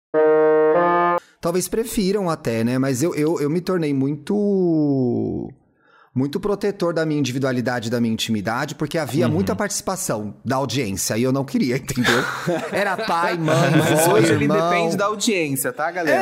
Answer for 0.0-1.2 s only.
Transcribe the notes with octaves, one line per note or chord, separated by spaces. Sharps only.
D#3
F3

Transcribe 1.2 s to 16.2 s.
talvez prefiram até, né? Mas eu, eu, eu me tornei muito. Muito protetor da minha individualidade, da minha intimidade, porque havia muita participação da audiência e eu não queria, entendeu? Era pai, mãe, Mas hoje ele irmão. depende da audiência, tá, galera?